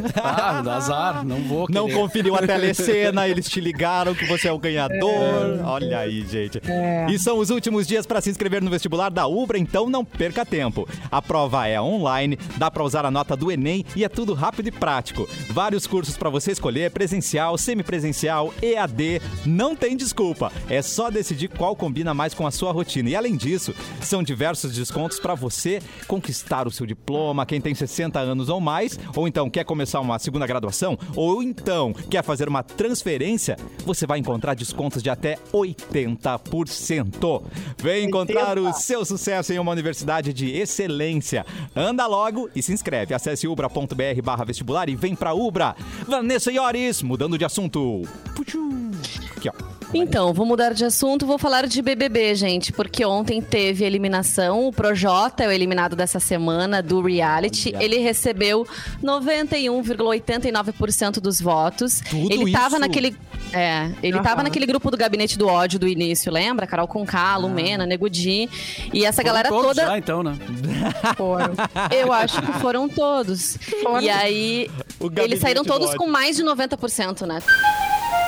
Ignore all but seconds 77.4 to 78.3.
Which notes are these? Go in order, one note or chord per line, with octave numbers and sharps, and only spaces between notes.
G6
G#5
G5
G#5
A#5
F5